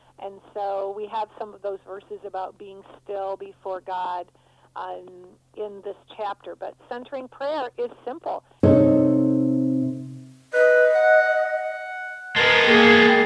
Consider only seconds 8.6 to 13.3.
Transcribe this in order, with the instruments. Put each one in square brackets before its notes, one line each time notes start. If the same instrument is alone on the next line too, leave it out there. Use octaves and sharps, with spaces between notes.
[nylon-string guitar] C3 D#4 A4 C#5
[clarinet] B4 [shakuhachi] D#5
[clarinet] F#5
F#5
[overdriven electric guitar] G#3 B3 [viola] A#4 [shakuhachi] B4 [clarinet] A5
[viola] A#3 G#4 [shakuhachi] G5